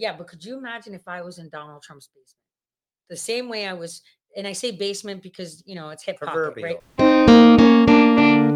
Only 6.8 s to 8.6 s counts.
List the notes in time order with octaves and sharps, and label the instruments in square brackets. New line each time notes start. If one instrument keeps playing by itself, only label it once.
[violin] C4 [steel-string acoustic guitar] D#4
[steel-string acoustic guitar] A#3
[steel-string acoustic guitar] A#3 [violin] C#4
[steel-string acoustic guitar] A#3 [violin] D4
[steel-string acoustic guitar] D3 [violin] D4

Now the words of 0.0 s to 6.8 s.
Yeah, but could you imagine if I was in Donald Trump's basement? The same way I was, and I say basement because you know it's hip pocket, right?